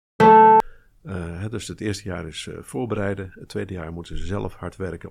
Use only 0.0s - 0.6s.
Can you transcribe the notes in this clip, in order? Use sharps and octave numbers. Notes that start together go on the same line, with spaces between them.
A3